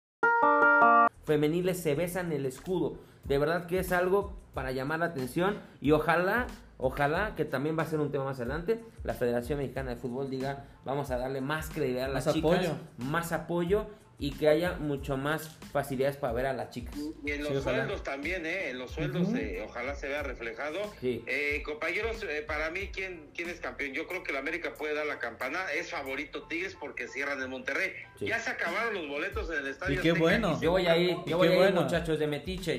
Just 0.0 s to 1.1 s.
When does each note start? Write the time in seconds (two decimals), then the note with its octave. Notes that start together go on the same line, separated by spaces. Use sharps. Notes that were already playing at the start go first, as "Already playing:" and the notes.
0.23 A#4
0.42 D4
0.62 A#4
0.81 A#3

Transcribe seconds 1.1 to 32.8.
femeniles se besan el escudo. De verdad que es algo para llamar la atención y ojalá Ojalá que también va a ser un tema más adelante. La Federación Mexicana de Fútbol diga, vamos a darle más credibilidad a las más chicas, apoyo. más apoyo y que haya mucho más facilidades para ver a las chicas. Y en los sueldos también, ¿eh? En los sueldos, eh, ojalá se vea reflejado. Eh, compañeros, eh, para mí, ¿quién, ¿quién es campeón? Yo creo que la América puede dar la campana. Es favorito Tigres porque cierran en Monterrey. Ya se acabaron los boletos en el estadio. Y qué bueno. Yo voy a ir, yo voy a ir, muchachos, de Metiche.